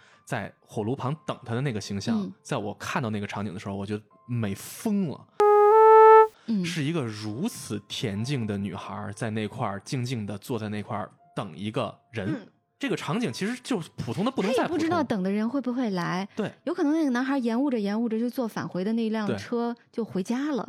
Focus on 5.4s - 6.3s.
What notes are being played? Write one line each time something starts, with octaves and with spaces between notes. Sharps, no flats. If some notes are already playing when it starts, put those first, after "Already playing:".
Already playing: G#4
A4